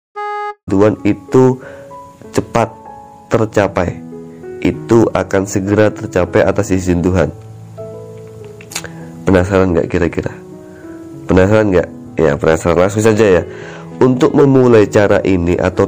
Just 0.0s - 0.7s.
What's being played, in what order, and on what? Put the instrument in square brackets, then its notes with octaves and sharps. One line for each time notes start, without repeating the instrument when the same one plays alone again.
[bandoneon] G#4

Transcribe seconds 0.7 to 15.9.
Tuhan itu cepat tercapai. Itu akan segera tercapai atas izin Tuhan. Penasaran nggak kira-kira? Penasaran nggak? Ya penasaran. Langsung saja ya untuk memulai cara ini atau